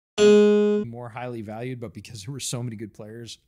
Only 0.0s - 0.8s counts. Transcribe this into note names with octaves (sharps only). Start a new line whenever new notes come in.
G#3